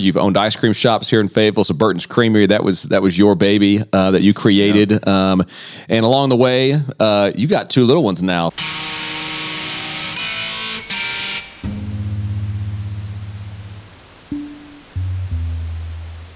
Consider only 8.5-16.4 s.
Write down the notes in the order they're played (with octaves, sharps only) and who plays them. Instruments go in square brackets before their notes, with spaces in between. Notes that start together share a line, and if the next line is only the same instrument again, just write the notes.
[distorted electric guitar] D#3 F#3
A3 B4
G3 A#4
[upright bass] F2 G#2
[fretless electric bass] D4
F#2
E2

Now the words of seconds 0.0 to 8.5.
You've owned ice cream shops here in Fayetteville. So Burton's Creamery that was that was your baby uh, that you created. Yeah. Um, and along the way, uh, you got two little ones now.